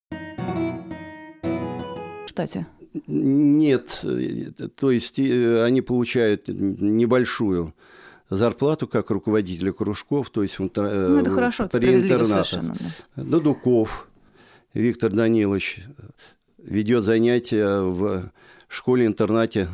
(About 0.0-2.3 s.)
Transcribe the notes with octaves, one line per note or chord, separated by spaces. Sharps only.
D#4
B2 F#3 A#3 F#4
F#4
E4
D#4
B2 F#3 B3 E4
G#4
B4
G#4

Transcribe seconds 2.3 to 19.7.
штате? Нет, э, то есть э, они получают небольшую зарплату как руководителя кружков, то есть ну, это хорошо, при интернатах. Да. Дадуков Виктор Данилович ведет занятия в школе-интернате